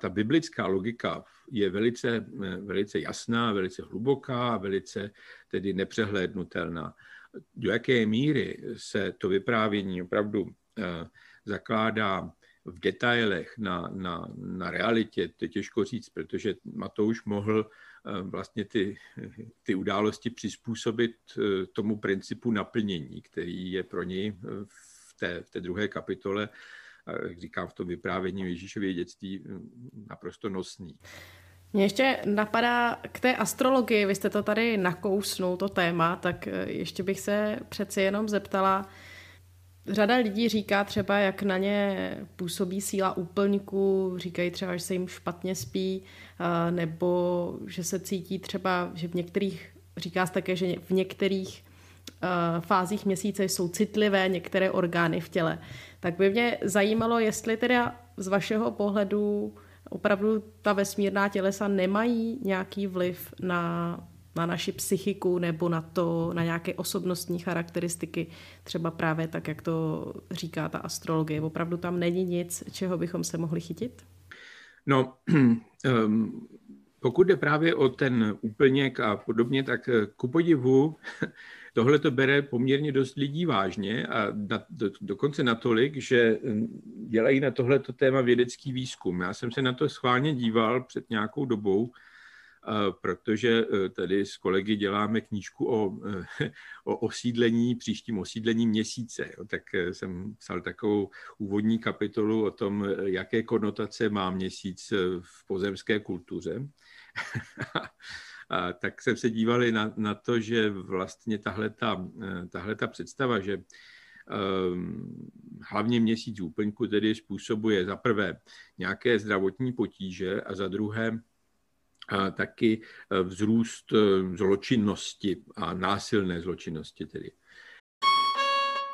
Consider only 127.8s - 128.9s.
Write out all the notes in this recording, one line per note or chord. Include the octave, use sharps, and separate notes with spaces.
C#6
C#5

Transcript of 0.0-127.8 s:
ta biblická logika je velice, eh, velice jasná, velice hluboká, velice tedy nepřehlédnutelná. Do jaké míry se to vyprávění opravdu zakládá v detailech na, na, na realitě, to je těžko říct, protože Matouš mohl eh, vlastně ty, ty události přizpůsobit eh, tomu principu naplnění, který je pro něj eh, v té, v té druhé kapitole, jak říkám, v tom vyprávění Ježíšově dětství naprosto nosný. Mě ještě napadá k té astrologii, vy jste to tady nakousnul, to téma, tak ještě bych se přeci jenom zeptala, Řada lidí říká třeba, jak na ně působí síla úplňků, říkají třeba, že se jim špatně spí, nebo že se cítí třeba, že v některých, říká se také, že v některých fázích měsíce jsou citlivé některé orgány v těle. Tak by mě zajímalo, jestli teda z vašeho pohledu opravdu ta vesmírná tělesa nemají nějaký vliv na na naši psychiku nebo na to, na nějaké osobnostní charakteristiky, třeba právě tak, jak to říká ta astrologie. Opravdu tam není nic, čeho bychom se mohli chytit? No, um, pokud jde právě o ten úplněk a podobně, tak eh, ku podivu tohle to bere poměrně dost lidí vážně a na, do, dokonce natolik, že hm, dělají na tohleto téma vědecký výzkum. Já jsem se na to schválně díval před nějakou dobou, protože e, tady s kolegy děláme knížku o, e, o osídlení, příštím osídlení měsíce. Tak e, jsem psal takovou úvodní kapitolu o tom, jaké konotace má měsíc v pozemské kultuře. A tak jsem se dívali na, na to, že vlastně tahle ta, tahle ta představa, že um, hlavně měsíc úplňku tedy způsobuje za prvé nějaké zdravotní potíže a za druhé taky e, vzrůst e, zločinnosti a násilné zločinnosti tedy.